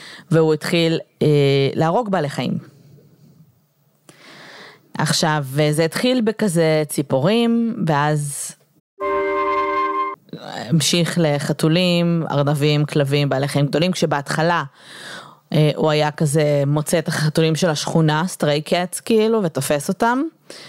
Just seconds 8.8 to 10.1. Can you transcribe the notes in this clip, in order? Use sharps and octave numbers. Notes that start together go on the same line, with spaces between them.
D4 D#4 G4 C6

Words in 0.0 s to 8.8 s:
והוא התחיל אה, להרוג בעלי חיים. עכשיו, זה התחיל בכזה ציפורים, ואז